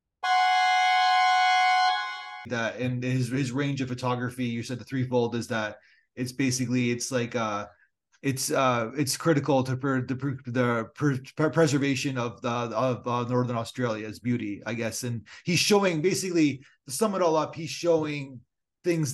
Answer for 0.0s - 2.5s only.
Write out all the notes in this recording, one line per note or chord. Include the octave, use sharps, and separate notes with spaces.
F#5 G#5 C6 C#6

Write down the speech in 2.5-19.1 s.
that and his his range of photography you said the threefold is that it's basically it's like uh it's uh it's critical to per, the the per, preservation of the of uh, northern Australia's beauty, I guess. And he's showing basically to sum it all up, he's showing things